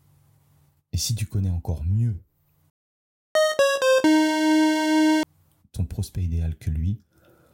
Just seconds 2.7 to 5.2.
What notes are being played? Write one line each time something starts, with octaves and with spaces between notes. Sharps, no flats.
D#5
C#5
C5
D#4